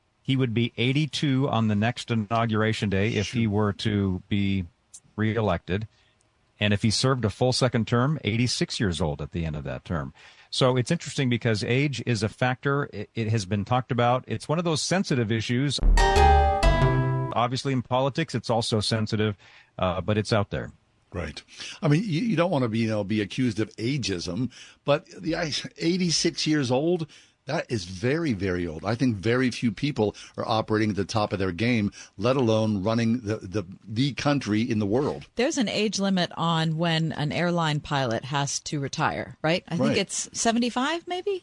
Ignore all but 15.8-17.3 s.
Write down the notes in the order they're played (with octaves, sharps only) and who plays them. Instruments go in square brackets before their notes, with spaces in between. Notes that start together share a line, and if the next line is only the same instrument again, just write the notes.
[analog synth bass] D#1
[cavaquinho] G4 D5 A#5
[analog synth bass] D2 [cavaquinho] G#4 D5 G5
[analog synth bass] G1 [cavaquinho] E4
[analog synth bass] C3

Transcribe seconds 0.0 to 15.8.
He would be 82 on the next inauguration day if he were to be reelected. And if he served a full second term, 86 years old at the end of that term. So it's interesting because age is a factor. It, it, has been talked about. It's one of those sensitive issues.